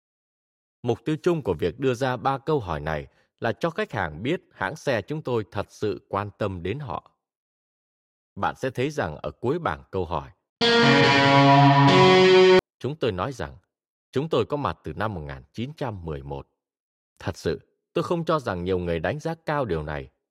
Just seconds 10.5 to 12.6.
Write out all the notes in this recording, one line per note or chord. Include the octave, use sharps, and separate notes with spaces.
A#3
C#3
C#3
F#3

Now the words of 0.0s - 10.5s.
Mục tiêu chung của việc đưa ra ba câu hỏi này là cho khách hàng biết hãng xe chúng tôi thật sự quan tâm đến họ. Bạn sẽ thấy rằng ở cuối bảng câu hỏi,